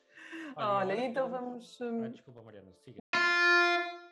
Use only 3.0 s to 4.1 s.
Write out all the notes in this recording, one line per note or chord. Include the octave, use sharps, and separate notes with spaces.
F4